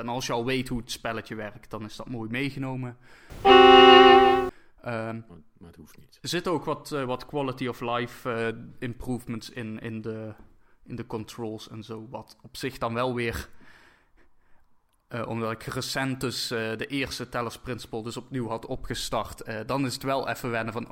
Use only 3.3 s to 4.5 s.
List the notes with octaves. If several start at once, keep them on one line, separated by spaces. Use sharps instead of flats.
C4 F#4 G4